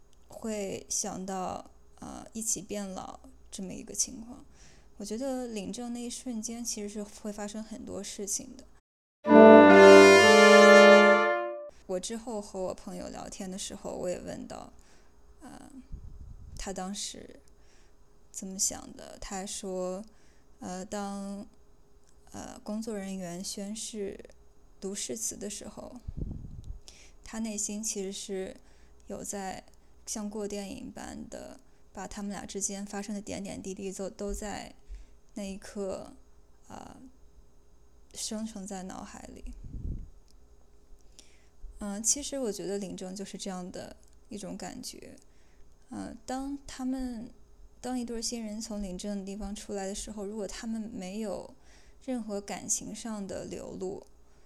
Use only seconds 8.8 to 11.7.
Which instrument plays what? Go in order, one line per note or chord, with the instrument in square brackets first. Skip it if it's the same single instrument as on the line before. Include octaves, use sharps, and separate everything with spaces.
[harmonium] G2 E4 [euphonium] A3 [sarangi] D4
[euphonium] G3 [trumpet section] F4
[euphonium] G#3 [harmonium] A4 [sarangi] D5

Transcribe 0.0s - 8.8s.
会想到呃一起变老这么一个情况。我觉得领证那一瞬间其实是会发生很多事情的。